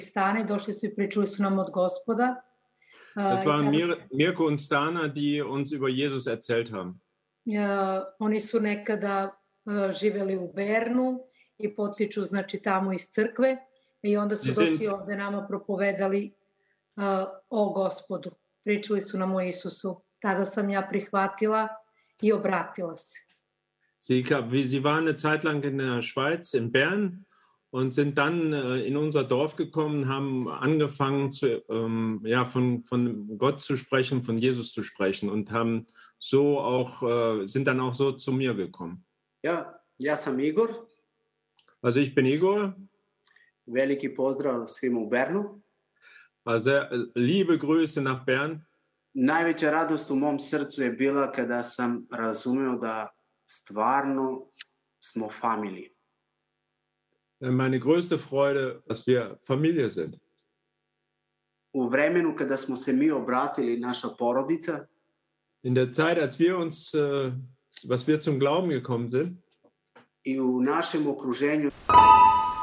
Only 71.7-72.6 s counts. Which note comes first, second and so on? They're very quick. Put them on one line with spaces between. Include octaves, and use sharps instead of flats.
D#6 B5 A5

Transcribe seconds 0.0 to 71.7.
Stane, došli su i pričali su nam od gospoda. Das waren Mir Mirko und Stana, die uns über Jesus erzählt haben. Oni su nekada živeli u Bernu i potiču znači tamo iz crkve i onda su došli ovde nama propovedali uh, o gospodu. Pričali su nam o Isusu. Tada sam ja prihvatila i obratila se. Sie, sie waren eine Zeit lang in der Schweiz, in Bern, und sind dann äh, in unser Dorf gekommen, haben angefangen, zu, ähm, ja, von, von Gott zu sprechen, von Jesus zu sprechen und haben so auch, äh, sind dann auch so zu mir gekommen. Ja, ja sam Igor. Also ich bin Igor. Veliki pozdrav svima u Bernu. Also liebe Grüße nach Bern. Najveća radost u mom srcu je bila kada sam razumeo da stvarno smo familija. Meine größte Freude, dass wir Familie sind. U vremenu kada smo se mi obratili naša porodica. In der Zeit, als wir uns, äh, was wir zum Glauben gekommen sind. I u našem okruženju